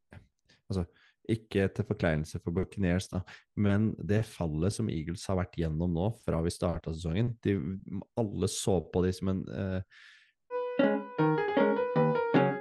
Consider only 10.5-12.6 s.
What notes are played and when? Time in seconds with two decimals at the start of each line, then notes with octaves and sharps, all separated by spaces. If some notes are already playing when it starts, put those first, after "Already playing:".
Already playing: B4
10.79 G#3 C#4
11.18 D#3 A#4
11.38 G#4
11.48 G#4
11.57 G#3 C#4 A#4
11.76 B4
11.96 D#2 B4
12.15 A#4
12.34 C#3 F#3 C#4 G#4